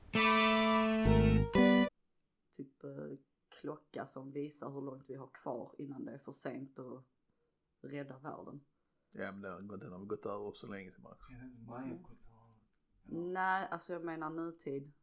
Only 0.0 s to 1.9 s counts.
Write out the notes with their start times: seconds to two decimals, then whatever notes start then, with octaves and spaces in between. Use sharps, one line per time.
0.15 A3 B5 D6
1.05 G#1 A#4
1.55 G3 B3 B4 D5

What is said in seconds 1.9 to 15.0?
typ eh, klocka som visar hur långt vi har kvar innan det är för sent att rädda världen? Ja men den, den har gått över så länge det inte mayakulturen? Nej, alltså jag menar nutid.